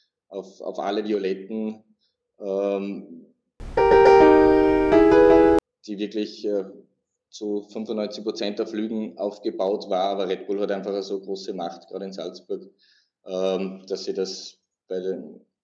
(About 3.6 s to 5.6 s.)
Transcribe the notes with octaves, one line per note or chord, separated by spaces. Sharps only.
G4 A#4
G4 A#4
G4 A#4
D#4 G4
E4 G#4
G#4 B4
E4 G#4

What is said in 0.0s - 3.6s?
auf, auf alle Violetten, ähm,